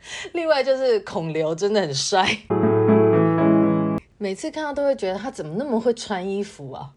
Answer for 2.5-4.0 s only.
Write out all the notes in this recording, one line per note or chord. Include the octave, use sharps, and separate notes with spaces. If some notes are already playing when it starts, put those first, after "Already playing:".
Already playing: A2 F#3 A3 E4 G#4
A2
F#3 A3 E4 G#4
E3
G#3 C#4 E4
E3